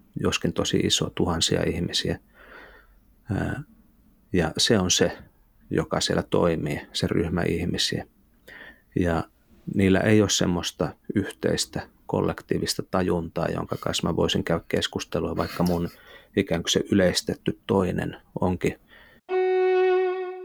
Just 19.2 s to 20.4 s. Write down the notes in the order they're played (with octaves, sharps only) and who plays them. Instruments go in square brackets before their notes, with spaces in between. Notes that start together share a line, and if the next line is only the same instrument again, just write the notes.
[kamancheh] F#4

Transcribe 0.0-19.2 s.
joskin tosi iso, tuhansia ihmisiä, ja se on se, joka siellä toimii, se ryhmä ihmisiä. Ja niillä ei ole semmoista yhteistä kollektiivista tajuntaa, jonka kanssa mä voisin käydä keskustelua, vaikka mun ikään kuin se yleistetty toinen onkin,